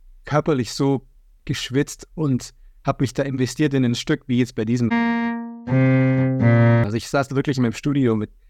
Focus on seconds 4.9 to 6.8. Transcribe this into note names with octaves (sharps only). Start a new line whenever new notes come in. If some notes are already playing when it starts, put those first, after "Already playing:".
Already playing: A#3
C3
A#2